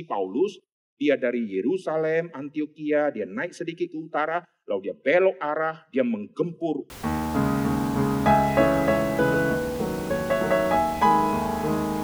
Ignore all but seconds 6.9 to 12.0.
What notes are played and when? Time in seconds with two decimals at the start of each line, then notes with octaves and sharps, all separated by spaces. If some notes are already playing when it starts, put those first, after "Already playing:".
7.03 D#2
7.35 C#3 G#3
7.65 D#2
7.95 C#3 G#3
8.26 C#2 E5 G#5
8.57 C#3 E3 G#3 C#5 E5
8.88 C#2 C#5 E5
9.18 C#3 E3 G#3 B4
9.34 B4
9.49 D#2
9.79 D#3 F#3
10.10 D#2 C#5
10.30 C#5 E5
10.41 D#3 F#3
10.50 C#5 E5
10.71 D#2 E5 G#5
11.01 D#3 G#3 G#5 B5
11.33 D#2
11.63 D#3 G#3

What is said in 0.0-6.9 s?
Paulus, dia dari Yerusalem, Antioquia, dia naik sedikit ke utara, lalu dia belok arah, dia menggempur